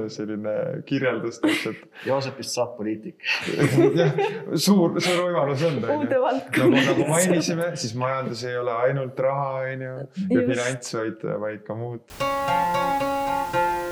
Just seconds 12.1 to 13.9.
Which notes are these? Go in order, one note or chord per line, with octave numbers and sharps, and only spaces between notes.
C#4
F3
C#4
C#4
F3
F3